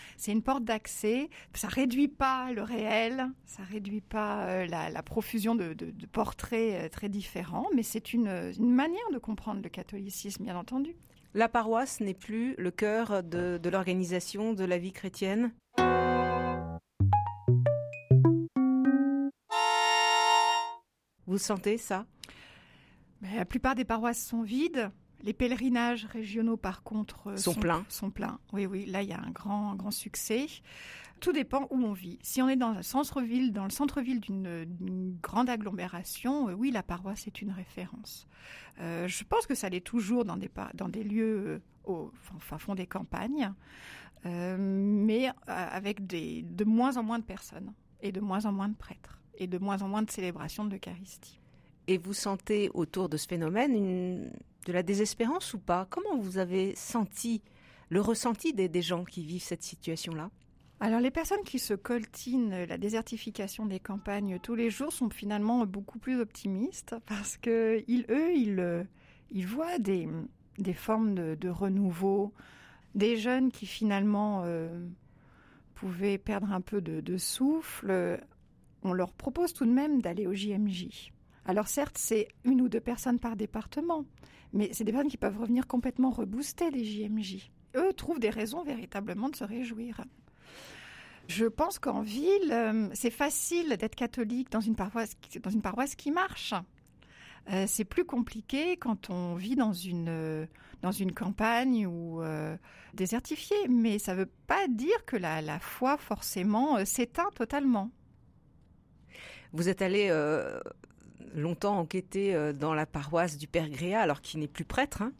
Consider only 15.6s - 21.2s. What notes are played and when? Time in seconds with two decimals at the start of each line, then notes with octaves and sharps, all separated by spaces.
15.78 E2 B3 F#4 C5
17.00 G2
17.13 G#5
17.26 A#5
17.48 B2
17.66 D5
17.93 D#7
18.11 C3
18.25 E4
18.56 C4
18.85 C#4
19.52 F4 A4 A#5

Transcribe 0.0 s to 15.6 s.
c'est une porte d'accès. Ça réduit pas le réel, ça réduit pas euh, la, profusion de, portraits euh, très différents, mais c'est une, manière de comprendre le catholicisme, bien entendu. La paroisse n'est plus le cœur de, l'organisation de la vie chrétienne.